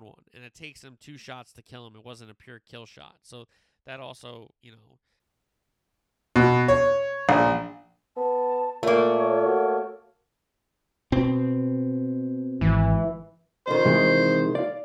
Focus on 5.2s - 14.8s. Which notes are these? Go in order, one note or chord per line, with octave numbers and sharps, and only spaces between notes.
B2
C#5
A#1
B3 A5
A#2 A3 A#3 C#5
F#4
B2 C4
G#1 E3
F2 D#3 C5
C3 E3 G#3
D5 F5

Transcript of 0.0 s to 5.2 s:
one. And it takes him two shots to kill him. It wasn't a pure kill shot. So that also, you know,